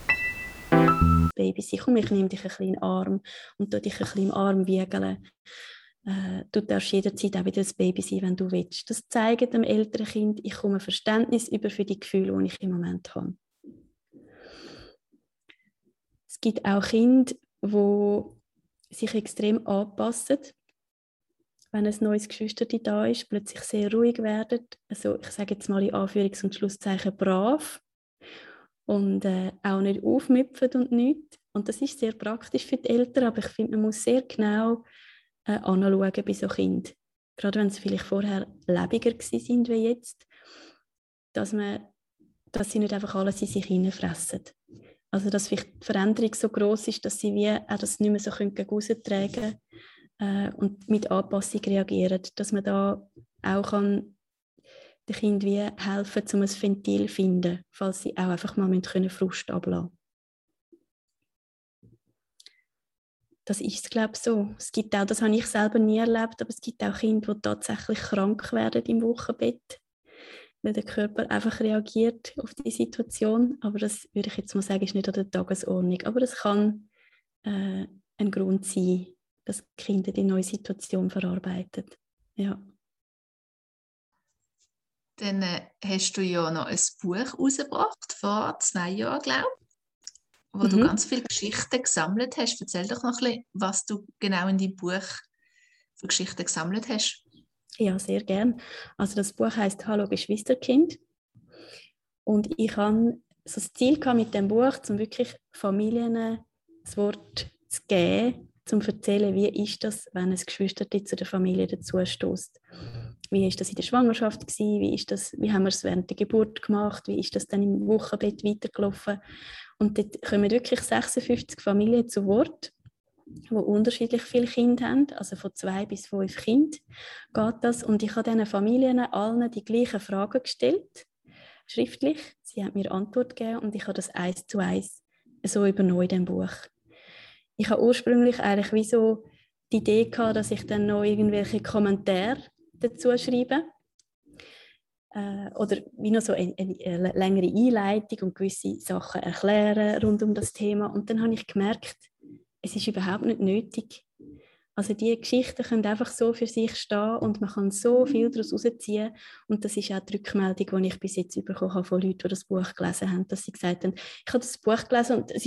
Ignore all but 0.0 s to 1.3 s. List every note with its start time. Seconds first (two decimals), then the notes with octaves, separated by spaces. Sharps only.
0.09 B6 E7
0.72 E3 C4 G4
0.88 E6
1.01 E2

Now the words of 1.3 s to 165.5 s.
Baby sein, komm, ich nehme dich ein bisschen in den Arm und tu dich ein bisschen im Arm wiegeln äh, du darfst jederzeit auch wieder ein Baby sein, wenn du willst. Das zeigt dem älteren Kind, ich komme Verständnis über für die Gefühle, die ich im Moment habe. Es gibt auch Kinder, die sich extrem anpassen, wenn ein neues Geschwister da ist, plötzlich sehr ruhig werden. Also ich sage jetzt mal in Anführungs- und Schlusszeichen brav. und äh, auch nicht aufmüpfen und nichts. Und das ist sehr praktisch für die Eltern, aber ich finde, man muss sehr genau äh, anschauen bei so Kindern. Gerade wenn sie vielleicht vorher lebiger sind wie jetzt, dass, man, dass sie nicht einfach alles in sich hineinfressen. Also dass vielleicht die Veränderung so groß ist, dass sie wie auch das nicht mehr so gegen austragen äh, und mit Anpassung reagieren, dass man da auch kann den Kind wie helfen, um ein Ventil zu finden, falls sie auch einfach mal können Frust ablassen Das ist, glaube ich, so. Es gibt auch, das habe ich selber nie erlebt, aber es gibt auch Kinder, die tatsächlich krank werden im Wochenbett, weil der Körper einfach reagiert auf die Situation. Aber das würde ich jetzt mal sagen, ist nicht an der Tagesordnung. Aber es kann äh, ein Grund sein, dass Kinder die neue Situation verarbeiten. Ja. Dann äh, hast du ja noch ein Buch rausgebracht, vor zwei Jahren, glaube ich, wo mhm. du ganz viele Geschichten gesammelt hast. Erzähl doch noch ein bisschen, was du genau in deinem Buch für Geschichten gesammelt hast. Ja, sehr gern. Also das Buch heißt Hallo Geschwisterkind. Und ich habe so das Ziel mit dem Buch, um wirklich Familien das Wort zu geben, zum erzählen, wie ist das, wenn ein Geschwister zu der Familie dazu stößt. Wie ist das in der Schwangerschaft gewesen? Wie ist das, wie haben wir es während der Geburt gemacht? Wie ist das dann im Wochenbett weitergelaufen? Und dort kommen wirklich 56 Familien zu Wort, die unterschiedlich viele Kinder haben, also von zwei bis fünf Kind geht das. Und ich habe diesen Familien allen die gleichen Fragen gestellt, schriftlich. Sie haben mir Antwort gegeben und ich habe das eins zu eins so übernommen in dem Buch ich habe ursprünglich eigentlich wie so die Idee gehabt, dass ich dann noch irgendwelche Kommentare dazu schreibe. Äh, oder wie noch so eine, eine, längere Einleitung und gewisse Sachen erklären rund um das Thema. Und dann habe ich gemerkt, es ist überhaupt nicht nötig. Also die Geschichten können einfach so für sich stehen und man kann so viel daraus herausziehen. Und das ist auch die Rückmeldung, die ich bis jetzt bekommen habe von Leuten, die das Buch gelesen haben, dass sie gesagt haben, ich habe das Buch gelesen und es